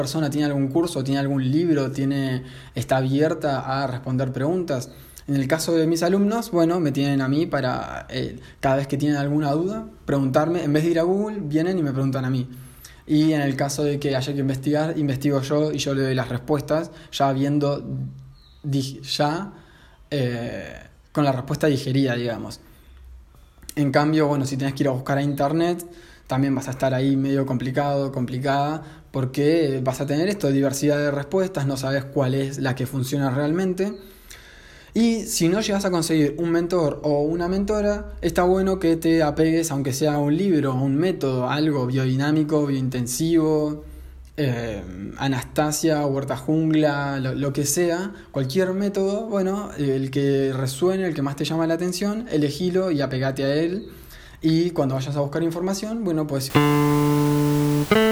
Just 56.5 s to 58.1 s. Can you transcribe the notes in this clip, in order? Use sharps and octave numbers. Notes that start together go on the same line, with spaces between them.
D3
G#3
A3